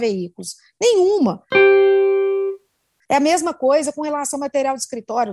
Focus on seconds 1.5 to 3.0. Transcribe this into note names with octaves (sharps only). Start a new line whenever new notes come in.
G4 C5